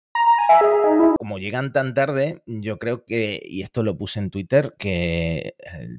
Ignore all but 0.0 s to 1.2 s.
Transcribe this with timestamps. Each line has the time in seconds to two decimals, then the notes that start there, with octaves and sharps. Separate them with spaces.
0.15 A#5
0.26 A#5
0.38 G#5
0.49 E5
0.61 G#4
0.84 D#4
1.00 E4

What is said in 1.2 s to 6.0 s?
como llegan tan tarde, yo creo que, y esto lo puse en Twitter, que el